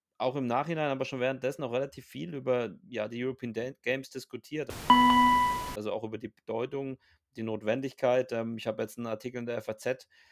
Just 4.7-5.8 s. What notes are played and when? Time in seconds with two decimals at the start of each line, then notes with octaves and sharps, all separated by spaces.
4.90 B3 B5
5.10 B5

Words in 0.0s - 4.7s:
auch im Nachhinein, aber schon währenddessen auch relativ viel über ja, die European Games diskutiert,